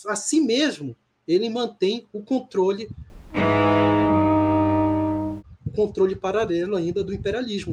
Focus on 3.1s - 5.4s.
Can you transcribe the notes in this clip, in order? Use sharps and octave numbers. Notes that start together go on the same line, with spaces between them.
G#2 E3 G#3 D#4
G2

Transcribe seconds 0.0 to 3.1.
assim mesmo ele mantém o controle,